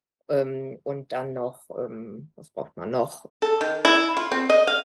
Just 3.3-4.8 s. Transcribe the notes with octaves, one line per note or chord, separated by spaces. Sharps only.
A4
D#3
E4
F4
C4
D#5
F5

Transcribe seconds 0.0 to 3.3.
ähm, und dann noch, ähm, was braucht man noch?